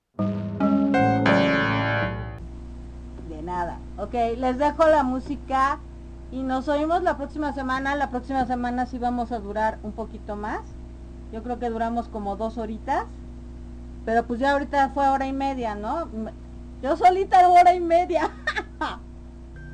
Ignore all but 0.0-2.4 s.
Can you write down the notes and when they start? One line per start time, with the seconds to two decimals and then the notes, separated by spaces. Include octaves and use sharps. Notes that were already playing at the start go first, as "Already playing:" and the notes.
0.19 E2 G#2 G3
0.60 G3 G#3 C#4
0.94 A1 A2 C5 F#5
1.26 C#2 F#3 D5
2.02 B1